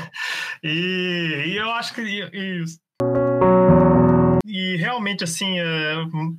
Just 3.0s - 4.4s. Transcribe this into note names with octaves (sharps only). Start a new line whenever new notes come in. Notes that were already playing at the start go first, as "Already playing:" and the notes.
Already playing: B2 C#4
C#4
F#3
E2
B2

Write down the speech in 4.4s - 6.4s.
realmente, assim, é,